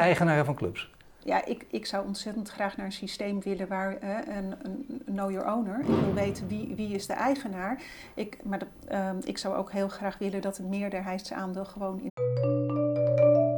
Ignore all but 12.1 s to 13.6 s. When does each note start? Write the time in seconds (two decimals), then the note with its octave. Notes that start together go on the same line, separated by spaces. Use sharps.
12.17 B2 B4
12.37 C#5
12.44 D4
12.70 D4
12.76 D5
12.96 B2 D5
13.07 C#5
13.18 D5
13.23 D4
13.35 E5